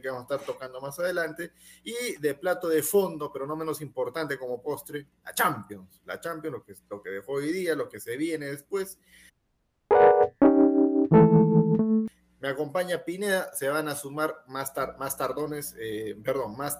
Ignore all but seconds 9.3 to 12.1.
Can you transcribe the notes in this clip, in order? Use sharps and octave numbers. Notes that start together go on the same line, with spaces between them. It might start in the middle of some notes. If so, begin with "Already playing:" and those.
G#4 A#4 B4 D5 F#5
C#4 D#4 G4
D#3 E3 G#3 A3 A4
A3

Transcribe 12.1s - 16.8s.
Me acompaña Pineda, se van a sumar más, más tardones, eh, perdón, más